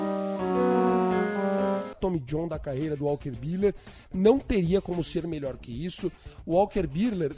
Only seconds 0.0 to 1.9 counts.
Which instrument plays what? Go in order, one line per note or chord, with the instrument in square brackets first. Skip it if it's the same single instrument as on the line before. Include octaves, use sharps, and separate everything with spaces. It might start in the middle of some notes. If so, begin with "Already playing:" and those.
Already playing: [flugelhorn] G3 [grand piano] D#4
[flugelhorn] F#3 [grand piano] C#4
[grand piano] B3
A#3
A#3
G#3
[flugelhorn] G3
[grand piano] C4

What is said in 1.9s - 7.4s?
Tommy John da carreira do Walker Buehler, não teria como ser melhor que isso. O Walker Buehler,